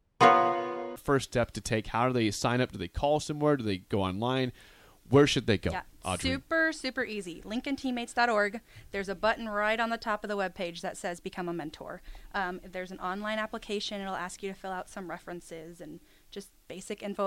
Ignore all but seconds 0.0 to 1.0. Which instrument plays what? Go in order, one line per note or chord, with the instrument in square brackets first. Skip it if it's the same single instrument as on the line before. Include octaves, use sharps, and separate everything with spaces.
[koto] B3 F4 A#4 B4 C#5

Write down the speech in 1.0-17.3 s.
first step to take? How do they sign up? Do they call somewhere? Do they go online? Where should they go? Yeah. Audrey? Super, super easy. LincolnTeammates.org. There's a button right on the top of the webpage that says Become a Mentor. Um, there's an online application. It'll ask you to fill out some references and just basic info